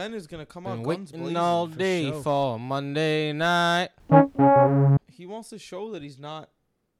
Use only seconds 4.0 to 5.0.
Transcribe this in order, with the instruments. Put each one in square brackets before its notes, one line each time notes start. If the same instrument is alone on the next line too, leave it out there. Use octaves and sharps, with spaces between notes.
[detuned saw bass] D#3 [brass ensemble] C#4
[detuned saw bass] C#3 [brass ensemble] C#4
[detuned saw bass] C3
C#3